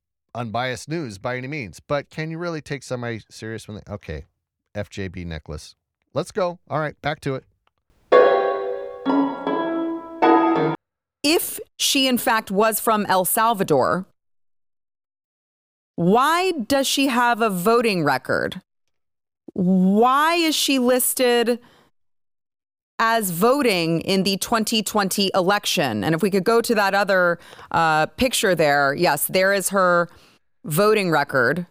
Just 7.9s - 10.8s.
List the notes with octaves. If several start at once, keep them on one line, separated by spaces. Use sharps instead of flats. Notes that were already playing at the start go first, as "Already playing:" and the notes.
G4 B4 C#5 F5
C#4 B5
E4
E4 G#4 A#4 F#5 A5
D#3